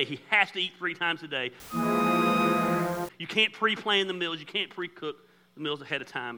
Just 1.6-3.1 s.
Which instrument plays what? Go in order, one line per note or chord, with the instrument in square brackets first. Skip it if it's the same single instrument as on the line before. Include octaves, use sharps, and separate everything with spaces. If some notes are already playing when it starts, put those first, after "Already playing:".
[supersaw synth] E3 G#3 [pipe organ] F3 [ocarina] A#3 [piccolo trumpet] D#6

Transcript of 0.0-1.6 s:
He has to eat three times a day.